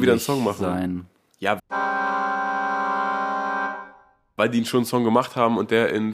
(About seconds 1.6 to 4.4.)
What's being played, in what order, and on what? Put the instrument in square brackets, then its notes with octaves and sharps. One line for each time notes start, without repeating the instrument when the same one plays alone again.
[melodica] G3 G#3 C#4 C5